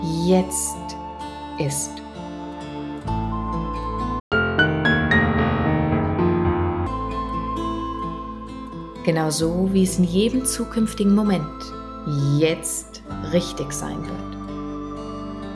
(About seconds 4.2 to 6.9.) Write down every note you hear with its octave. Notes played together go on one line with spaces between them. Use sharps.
F1 F6
D#3 F#6
D#2 G#6
F1 A#6
F1
D#3
F#1
F3
F2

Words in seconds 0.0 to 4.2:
jetzt ist.